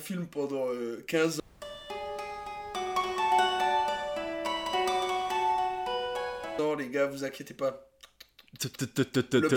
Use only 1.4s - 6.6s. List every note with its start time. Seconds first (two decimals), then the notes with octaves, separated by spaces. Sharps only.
1.62 D5
1.90 G#4
2.19 G#4
2.46 G#4
2.75 F#4 D6
2.96 C#6
3.04 F#4
3.18 A5
3.32 F#4
3.38 F#5
3.60 D5 A5
3.88 D5
4.16 E4
4.45 C#5 B5
4.66 B5
4.73 F#4
4.87 D6
5.02 F#4
5.09 C#6
5.30 F#4 A5
5.58 F#4
5.86 B4
6.15 C#5 G#5
6.43 E4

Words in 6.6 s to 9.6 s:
ans, les gars, vous inquiétez pas. Le